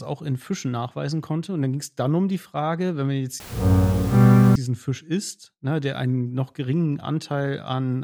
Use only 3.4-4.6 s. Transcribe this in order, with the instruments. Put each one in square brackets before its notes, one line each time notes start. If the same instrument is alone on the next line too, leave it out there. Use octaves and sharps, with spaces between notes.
[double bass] A1 F#2
B2 G3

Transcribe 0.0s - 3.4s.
auch in Fischen nachweisen konnte. Und dann ging es dann um die Frage, wenn man jetzt